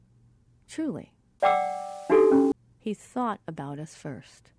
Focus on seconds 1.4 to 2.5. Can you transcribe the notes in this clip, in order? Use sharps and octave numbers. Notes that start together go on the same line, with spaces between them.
D5 F#5 G5 D6 E6
D4 D#4 F#4 G4 A4
C#4